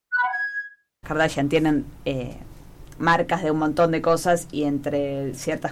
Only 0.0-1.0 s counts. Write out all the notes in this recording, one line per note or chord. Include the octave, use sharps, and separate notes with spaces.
F#6
B5
F#5
G#6